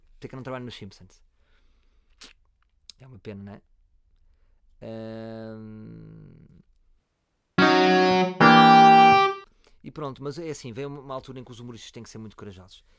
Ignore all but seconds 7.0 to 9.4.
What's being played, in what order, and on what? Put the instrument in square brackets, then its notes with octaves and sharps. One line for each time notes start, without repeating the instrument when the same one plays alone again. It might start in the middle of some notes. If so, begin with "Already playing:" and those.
[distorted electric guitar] F#3 [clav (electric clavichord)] C#4 D#4
[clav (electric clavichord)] E3 A#3 D4 [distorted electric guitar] G4